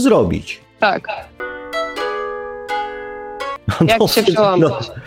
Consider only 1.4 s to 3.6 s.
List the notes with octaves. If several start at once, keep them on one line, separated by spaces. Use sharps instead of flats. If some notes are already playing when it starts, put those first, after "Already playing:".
Already playing: B3 D4 F#4
E5
B3 E4 G#4 D5
B3 D4 G#4
C#4 C#5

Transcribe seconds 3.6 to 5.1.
Jak no, się przełamać. No,